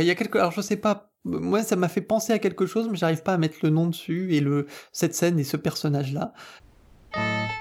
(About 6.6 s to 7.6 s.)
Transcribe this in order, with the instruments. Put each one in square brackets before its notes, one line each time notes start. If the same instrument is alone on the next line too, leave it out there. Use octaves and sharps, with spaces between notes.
[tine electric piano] A2 F#3 D#5 [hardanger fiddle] A4 A5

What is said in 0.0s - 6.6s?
Il y a quelque alors je sais pas. Moi, ça m'a fait penser à quelque chose, mais j'arrive pas à mettre le nom dessus et le cette scène et ce personnage là.